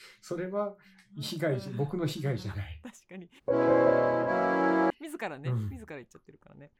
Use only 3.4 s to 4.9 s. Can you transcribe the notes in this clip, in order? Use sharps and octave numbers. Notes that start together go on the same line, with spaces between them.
B2 G#3 C#4 E4 B4 C#5
C5 D5
C#5 D#5
F#3 A#3 C#4 E4